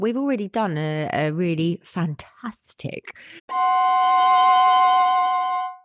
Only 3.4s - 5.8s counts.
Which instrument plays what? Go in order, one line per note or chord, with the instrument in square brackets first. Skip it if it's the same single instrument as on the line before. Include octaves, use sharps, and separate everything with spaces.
[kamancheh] F#5 C6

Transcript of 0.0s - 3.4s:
We've already done a, a really fantastic